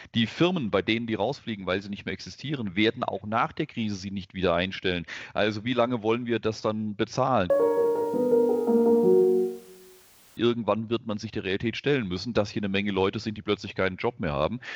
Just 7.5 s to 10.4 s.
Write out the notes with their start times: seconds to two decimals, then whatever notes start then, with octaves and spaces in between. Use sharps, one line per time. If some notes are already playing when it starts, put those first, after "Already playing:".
Already playing: C#5
7.59 A#4
7.77 A#4
7.95 A#4
8.13 B3
8.31 A#4
8.49 G#4
8.67 A#3
8.86 A#3
9.03 F#3